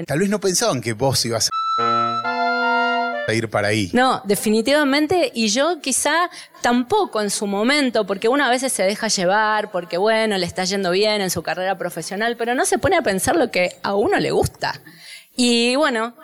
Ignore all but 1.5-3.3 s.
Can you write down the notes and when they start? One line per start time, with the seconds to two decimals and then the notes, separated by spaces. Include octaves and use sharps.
1.51 E6
1.78 A#2
2.24 B3 F5 A5
2.62 A#5
3.12 D5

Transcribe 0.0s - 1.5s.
Tal vez no pensaban que vos ibas